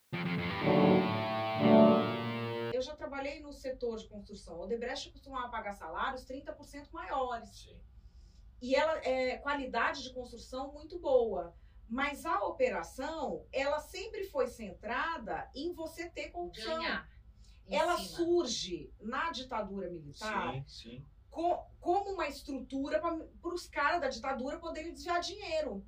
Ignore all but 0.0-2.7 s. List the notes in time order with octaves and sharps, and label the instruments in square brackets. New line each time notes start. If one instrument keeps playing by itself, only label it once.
[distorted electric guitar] F2
F2
F2
G2
[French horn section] D#2 D3 F#3 [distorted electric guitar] A2
[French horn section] G2 D3 F#3 A3 [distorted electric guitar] A#2